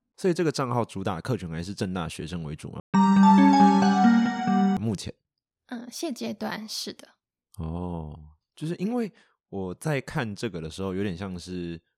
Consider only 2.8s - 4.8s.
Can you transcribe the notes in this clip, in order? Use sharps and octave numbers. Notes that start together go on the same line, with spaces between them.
G3 A#5
G3
A5
C#4
G#5
G3
G3 F#5
A#3
A#3
G3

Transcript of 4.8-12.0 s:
目前，嗯，现阶段是的。哦，就是因为我在看这个的时候，有点像是